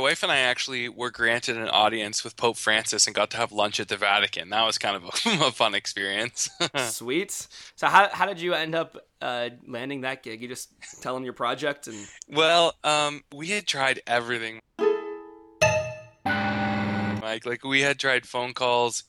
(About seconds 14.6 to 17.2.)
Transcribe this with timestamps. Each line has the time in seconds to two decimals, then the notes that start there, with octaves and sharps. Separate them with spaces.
14.79 E4 G#4 A4
15.62 D#5 A5
16.26 G#2 D4 G5 F#6